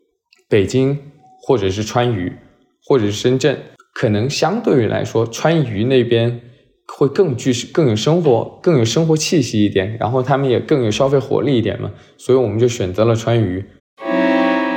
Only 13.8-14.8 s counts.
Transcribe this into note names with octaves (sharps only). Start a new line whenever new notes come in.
F#3 C4 D#4 E4 G4 C#5